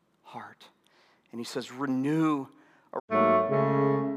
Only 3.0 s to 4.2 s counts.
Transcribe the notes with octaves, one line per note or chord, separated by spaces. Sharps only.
G#2 F#3 A3 A#3
C#3 G#3 A3 C#4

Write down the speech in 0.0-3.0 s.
heart. And he says, Renew a